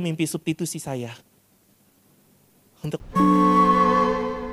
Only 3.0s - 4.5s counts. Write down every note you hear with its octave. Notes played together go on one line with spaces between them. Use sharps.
F#3 B3 D4 A4 C5 C#6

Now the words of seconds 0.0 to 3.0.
mimpi substitusi saya. Untuk